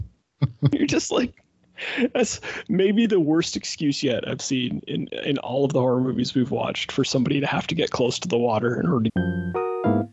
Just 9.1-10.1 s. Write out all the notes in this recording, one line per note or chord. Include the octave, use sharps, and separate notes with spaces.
F#2 F3 G6
F#4 A#4 D#6
G#2 A#3 B3 E4 F5